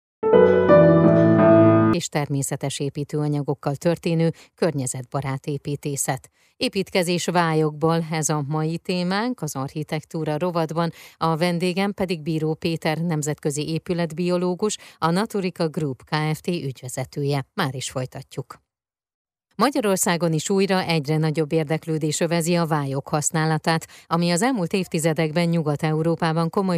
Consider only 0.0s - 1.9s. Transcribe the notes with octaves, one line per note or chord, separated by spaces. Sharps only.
A4
F#2 B4
E3 D5
A2
A2